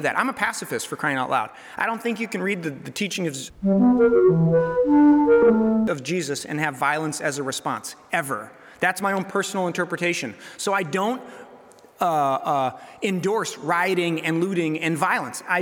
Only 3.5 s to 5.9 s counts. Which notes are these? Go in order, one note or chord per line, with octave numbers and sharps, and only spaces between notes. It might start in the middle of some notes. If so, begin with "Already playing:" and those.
G3
B3
A#4
F#4
E3
B4
D4
A#4
A3